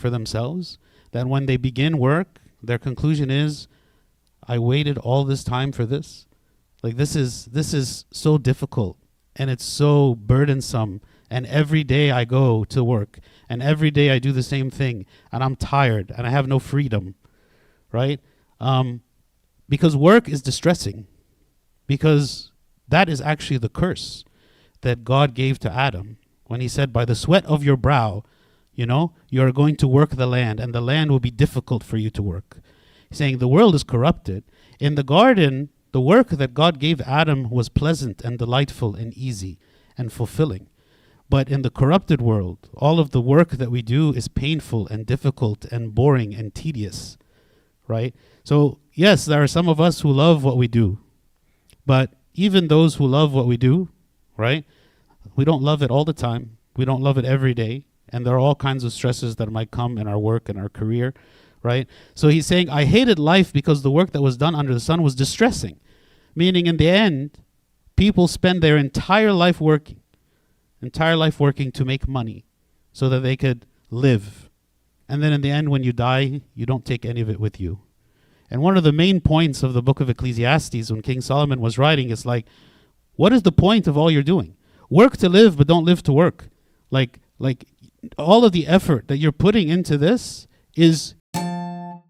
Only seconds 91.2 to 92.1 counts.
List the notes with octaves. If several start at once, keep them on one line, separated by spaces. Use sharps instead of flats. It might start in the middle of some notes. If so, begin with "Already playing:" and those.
F3 A5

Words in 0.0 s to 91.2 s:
for themselves, that when they begin work, their conclusion is, I waited all this time for this. Like this is this is so difficult and it's so burdensome and every day I go to work and every day I do the same thing and I'm tired and I have no freedom, right? Um, because work is distressing. Because that is actually the curse that God gave to Adam when he said, By the sweat of your brow, you know, you are going to work the land, and the land will be difficult for you to work. Saying the world is corrupted. In the garden, the work that God gave Adam was pleasant and delightful and easy and fulfilling. But in the corrupted world, all of the work that we do is painful and difficult and boring and tedious, right? So, yes, there are some of us who love what we do, but even those who love what we do, right? We don't love it all the time. We don't love it every day. And there are all kinds of stresses that might come in our work and our career, right? So he's saying, I hated life because the work that was done under the sun was distressing. Meaning, in the end, people spend their entire life working, entire life working to make money so that they could live. And then in the end, when you die, you don't take any of it with you. And one of the main points of the book of Ecclesiastes when King Solomon was writing is like, what is the point of all you're doing? Work to live, but don't live to work. Like, like all of the effort that you're putting into this is